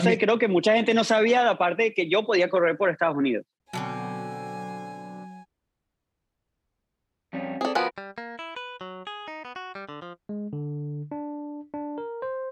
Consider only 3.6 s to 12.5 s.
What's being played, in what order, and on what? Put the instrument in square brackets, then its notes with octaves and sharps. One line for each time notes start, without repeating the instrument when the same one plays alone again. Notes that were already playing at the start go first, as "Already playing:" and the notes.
[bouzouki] B2 D3 C4 [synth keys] F#3 [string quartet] G#5
[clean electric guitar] F2 G3 C#4
[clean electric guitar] C4 D5 [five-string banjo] G#4 A4
[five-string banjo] F3 B3 G#5 [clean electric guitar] F#4 A#4 B4
[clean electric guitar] G3
A#3
E4
B4
F#3
G#4
D#4
B3
F#4
G3
D3
F3
[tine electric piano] G#3
D3
D4
D4
A#4
C5